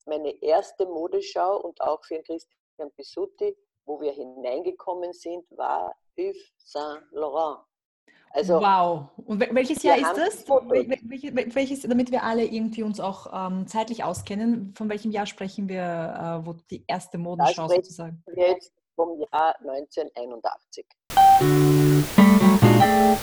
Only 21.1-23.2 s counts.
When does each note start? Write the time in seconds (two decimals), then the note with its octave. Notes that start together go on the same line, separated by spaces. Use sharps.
21.17 G5
21.41 D3 F#4
22.18 G3 A3
22.40 F#3 G3 A3
22.62 A#2 G#3 D4 D#4 F4 F#4
22.80 A3 G#4 A4 D5 E5 G5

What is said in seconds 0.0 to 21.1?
Meine erste Modeschau und auch für Christian Bisutti, wo wir hineingekommen sind, war Yves Saint Laurent. Also, wow. Und welches Jahr ist das? Welches, welches, damit wir alle irgendwie uns auch ähm, zeitlich auskennen, von welchem Jahr sprechen wir, äh, wo die erste Modenschau sozusagen? Jetzt vom Jahr 1981.